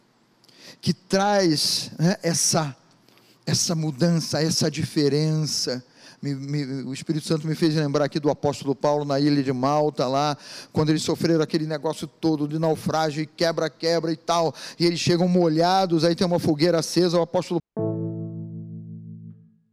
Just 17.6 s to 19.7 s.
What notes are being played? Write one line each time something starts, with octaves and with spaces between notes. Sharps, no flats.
A2 E3 A3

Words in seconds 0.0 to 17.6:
que traz né, essa, essa mudança, essa diferença me, me, o Espírito Santo me fez lembrar aqui do apóstolo Paulo na ilha de Malta, lá, quando eles sofreram aquele negócio todo de naufrágio e quebra, quebra e tal, e eles chegam molhados, aí tem uma fogueira acesa, o apóstolo